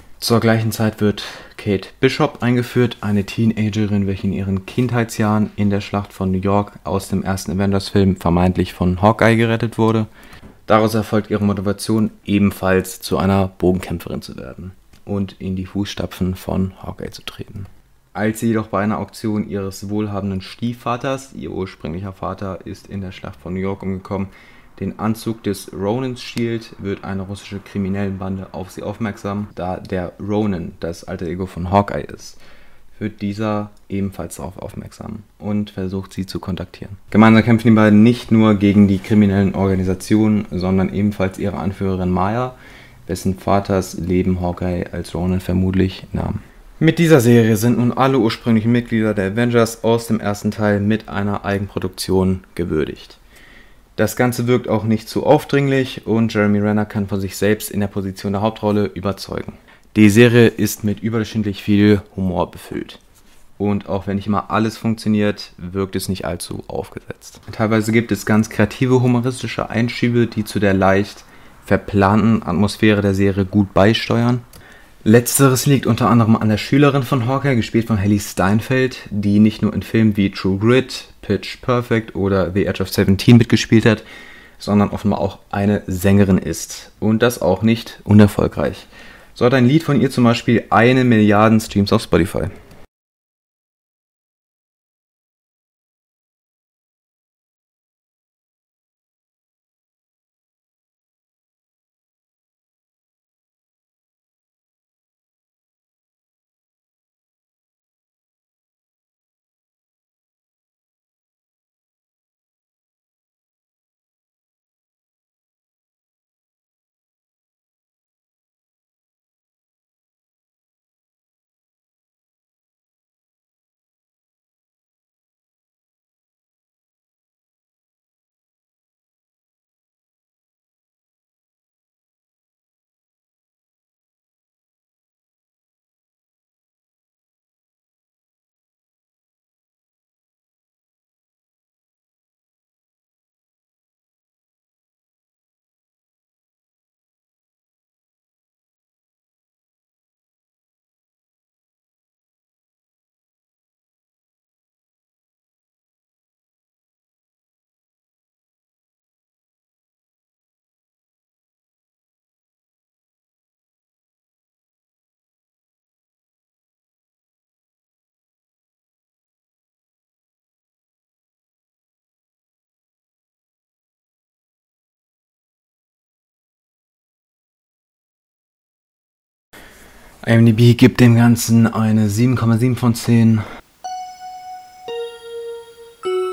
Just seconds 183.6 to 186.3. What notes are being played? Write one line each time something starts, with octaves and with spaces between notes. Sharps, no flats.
F#5
A#4
F#4 E6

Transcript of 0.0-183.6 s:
Zur gleichen Zeit wird Kate Bishop eingeführt, eine Teenagerin, welche in ihren Kindheitsjahren in der Schlacht von New York aus dem ersten Avengers-Film vermeintlich von Hawkeye gerettet wurde. Daraus erfolgt ihre Motivation, ebenfalls zu einer Bogenkämpferin zu werden und in die Fußstapfen von Hawkeye zu treten. Als sie jedoch bei einer Auktion ihres wohlhabenden Stiefvaters, ihr ursprünglicher Vater ist in der Schlacht von New York umgekommen, den Anzug des Ronins stiehlt, wird eine russische Kriminellenbande auf sie aufmerksam, da der Ronin das alter Ego von Hawkeye ist. wird dieser ebenfalls darauf aufmerksam und versucht sie zu kontaktieren. Gemeinsam kämpfen die beiden nicht nur gegen die kriminellen Organisationen, sondern ebenfalls ihre Anführerin Maya, wessen Vaters Leben Hawkeye als Ronan vermutlich nahm. Mit dieser Serie sind nun alle ursprünglichen Mitglieder der Avengers aus dem ersten Teil mit einer Eigenproduktion gewürdigt. Das Ganze wirkt auch nicht zu aufdringlich und Jeremy Renner kann von sich selbst in der Position der Hauptrolle überzeugen. Die Serie ist mit überdurchschnittlich viel Humor befüllt. Und auch wenn nicht immer alles funktioniert, wirkt es nicht allzu aufgesetzt. Teilweise gibt es ganz kreative humoristische Einschübe, die zu der leicht verplanten Atmosphäre der Serie gut beisteuern. Letzteres liegt unter anderem an der Schülerin von Hawkeye, gespielt von Haley Steinfeld, die nicht nur in Filmen wie True Grit, Pitch Perfect oder The Edge of Seventeen mitgespielt hat, sondern offenbar auch eine Sängerin ist. Und das auch nicht unerfolgreich. So hat ein Lied von ihr zum Beispiel eine Milliarde Streams auf Spotify. IMDb gibt dem Ganzen eine 7,7 von 10,